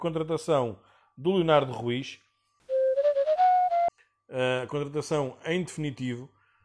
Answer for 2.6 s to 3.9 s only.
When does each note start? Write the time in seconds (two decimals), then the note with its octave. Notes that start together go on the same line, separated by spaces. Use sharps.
2.70 C5
2.96 C#5
3.03 D5
3.15 C#5
3.26 D#5
3.37 F#5
3.70 F5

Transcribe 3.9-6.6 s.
uh, a contratação em definitivo.